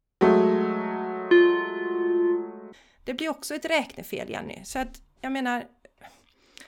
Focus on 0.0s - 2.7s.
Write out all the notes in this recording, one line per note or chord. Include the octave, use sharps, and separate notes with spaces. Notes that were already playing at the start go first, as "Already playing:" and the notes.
F#3 G#3 A3
F4